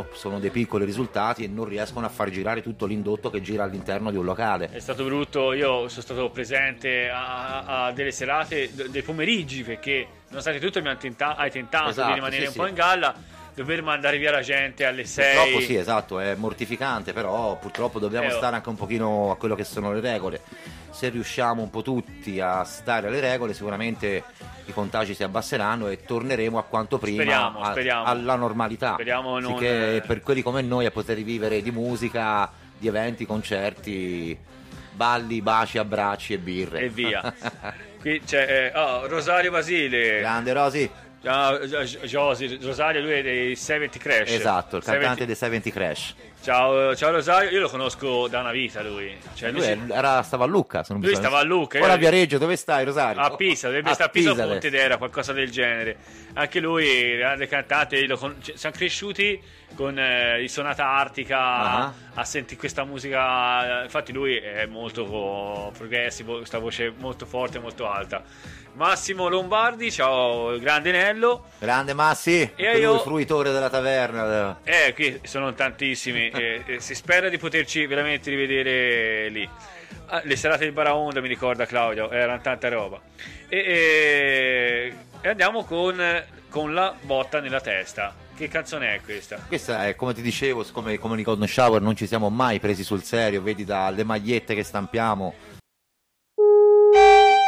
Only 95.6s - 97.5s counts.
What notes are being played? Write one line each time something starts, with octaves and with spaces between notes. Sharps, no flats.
G#4
G5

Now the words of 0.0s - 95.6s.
sono, dei piccoli risultati e non riescono a far girare tutto l'indotto che gira all'interno di un locale. È stato brutto, io sono stato presente a, a delle serate, dei pomeriggi, perché nonostante tutto mi tenta- hai tentato Esatto, di rimanere sì, un sì. po' in galla, dover mandare via la gente alle 6. Purtroppo sì, esatto, è mortificante, però purtroppo dobbiamo Eh, oh. stare anche un pochino a quello che sono le regole. Se riusciamo un po' tutti a stare alle regole, sicuramente i contagi si abbasseranno e torneremo a quanto prima Speriamo, a- speriamo. alla normalità. Speriamo non- Sicché per quelli come noi a poter vivere di musica, di eventi, concerti, balli, baci, abbracci e birre. E via. Qui c'è eh, oh, Rosario Basile. Grande Josi, Rosario, lui è dei 70 Crash. esatto, il cantante 70 dei 70 Crash. Ciao, ciao Rosario, io lo conosco da una vita lui. Cioè, lui, Lui si- era- stava a Lucca, se non Lui stava a Lucca, Ora a Viareggio, dove stai Rosario? a Pisa, dovrebbe stare a Pisa o deve- Pontedera, qualcosa del genere. Anche lui, grande cantante, con- siamo cresciuti con eh, il Sonata Artica Ah. a sentire questa musica. Infatti, lui è molto progressivo, questa voce molto forte, molto alta. Massimo Lombardi, ciao, grande Nello. Grande Massi, E io- il fruitore della taverna. Eh, qui sono tantissimi. E, e si spera di poterci veramente rivedere lì. Ah, le serate del Baraonda mi ricorda Claudio, erano tanta roba. E, e- e andiamo con, con la botta nella testa. Che canzone è questa? Questa è come ti dicevo, come, come Golden Shower non ci siamo mai presi sul serio, vedi dalle magliette che stampiamo,